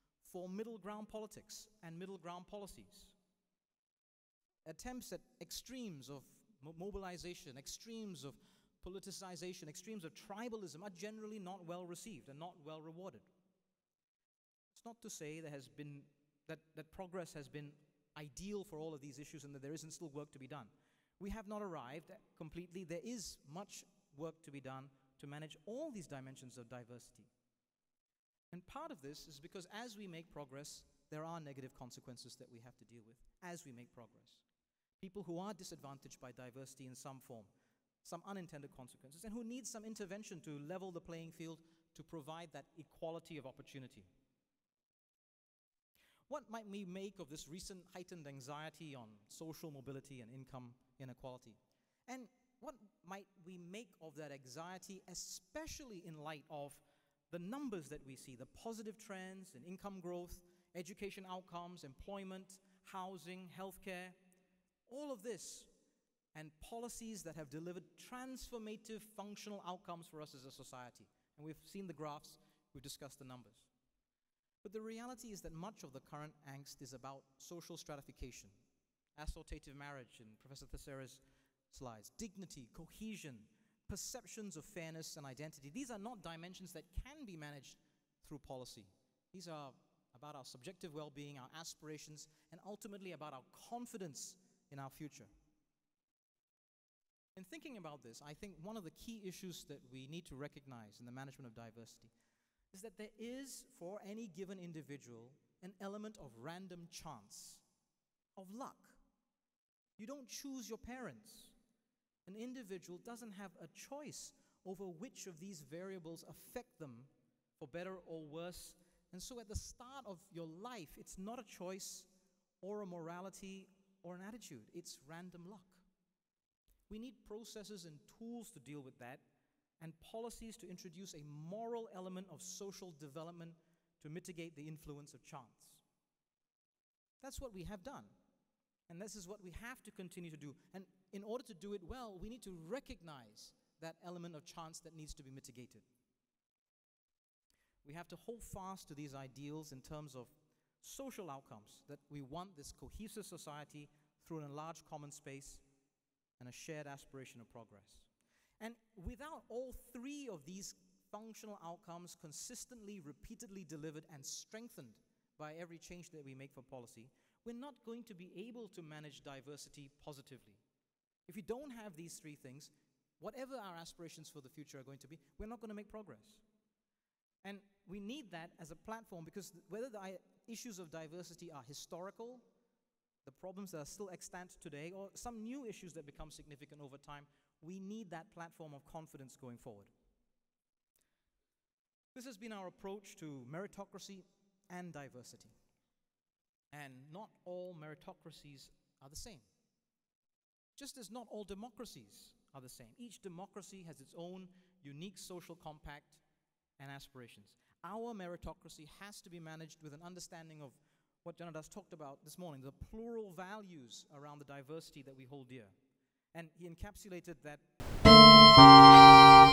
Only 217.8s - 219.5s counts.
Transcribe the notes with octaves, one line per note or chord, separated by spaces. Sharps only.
D3 A3 A#3 E5 C6
C#3 G4 A#4
G5 C6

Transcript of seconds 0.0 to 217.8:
for middle ground politics and middle ground policies. Attempts at extremes of mobilization, extremes of politicization, extremes of tribalism are generally not well received and not well rewarded. It's not to say there has been, that, that progress has been ideal for all of these issues and that there isn't still work to be done. We have not arrived completely. There is much work to be done to manage all these dimensions of diversity. And part of this is because as we make progress, there are negative consequences that we have to deal with as we make progress. People who are disadvantaged by diversity in some form, some unintended consequences, and who need some intervention to level the playing field to provide that equality of opportunity. What might we make of this recent heightened anxiety on social mobility and income inequality? And what might we make of that anxiety, especially in light of the numbers that we see, the positive trends in income growth, education outcomes, employment, housing, healthcare, all of this, and policies that have delivered transformative functional outcomes for us as a society. And we've seen the graphs, we've discussed the numbers. But the reality is that much of the current angst is about social stratification, assortative marriage in Professor Tan Ern Ser's slides, dignity, cohesion, perceptions of fairness and identity. These are not dimensions that can be managed through policy. These are about our subjective well being, our aspirations, and ultimately about our confidence in our future. In thinking about this, I think one of the key issues that we need to recognize in the management of diversity is that there is, for any given individual, an element of random chance of luck. You don't choose your parents. An individual doesn't have a choice over which of these variables affect them for better or worse. And so at the start of your life, it's not a choice or a morality or an attitude, it's random luck. We need processes and tools to deal with that and policies to introduce a moral element of social development to mitigate the influence of chance. That's what we have done. And this is what we have to continue to do. And in order to do it well, we need to recognize that element of chance that needs to be mitigated. We have to hold fast to these ideals in terms of social outcomes that we want this cohesive society through an enlarged common space and a shared aspiration of progress. And without all three of these functional outcomes consistently, repeatedly delivered, and strengthened by every change that we make for policy, we're not going to be able to manage diversity positively. If you don't have these three things, whatever our aspirations for the future are going to be, we're not going to make progress. And we need that as a platform because whether the issues of diversity are historical, the problems that are still extant today, or some new issues that become significant over time, we need that platform of confidence going forward. This has been our approach to meritocracy and diversity. And not all meritocracies are the same. Just as not all democracies are the same. Each democracy has its own unique social compact and aspirations. Our meritocracy has to be managed with an understanding of what Janadas talked about this morning the plural values around the diversity that we hold dear. And he encapsulated that